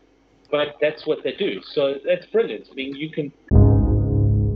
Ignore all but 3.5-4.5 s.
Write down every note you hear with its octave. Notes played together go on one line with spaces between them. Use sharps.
G#1 C#2 G#2